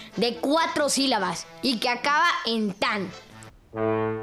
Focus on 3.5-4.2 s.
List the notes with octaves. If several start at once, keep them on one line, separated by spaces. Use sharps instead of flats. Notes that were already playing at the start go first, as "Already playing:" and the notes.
A2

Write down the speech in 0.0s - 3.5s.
de cuatro sílabas, y que acaba en tan.